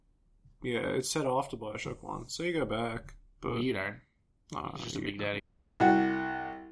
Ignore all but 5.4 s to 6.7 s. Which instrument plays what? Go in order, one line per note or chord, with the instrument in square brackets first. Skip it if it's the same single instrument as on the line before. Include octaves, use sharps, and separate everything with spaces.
[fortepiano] C2 F#4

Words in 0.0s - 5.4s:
Yeah, it's set after Bioshock One, so you go back. But well, you don't. No, It's just a big daddy.